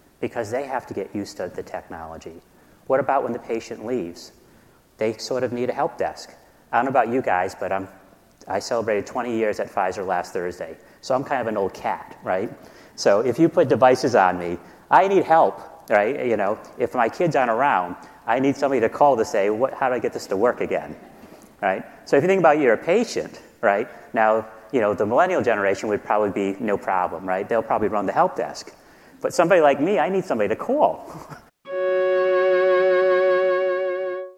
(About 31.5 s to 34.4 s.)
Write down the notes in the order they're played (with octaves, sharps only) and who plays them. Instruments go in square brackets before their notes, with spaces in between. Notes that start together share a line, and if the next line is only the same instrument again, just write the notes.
[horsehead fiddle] F#4 C#5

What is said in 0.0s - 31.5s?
because they have to get used to the technology? What about when the patient leaves? They sort of need a help desk. I don't know about you guys, but I'm, I celebrated 20 years at Pfizer last Thursday. So I'm kind of an old cat, right? So if you put devices on me, I need help, right? You know, if my kids aren't around, I need somebody to call to say, what, how do I get this to work again, right? So if you think about you're a patient, right? Now, you know, the millennial generation would probably be no problem, right? They'll probably run the help desk. But somebody like me, I need somebody to call.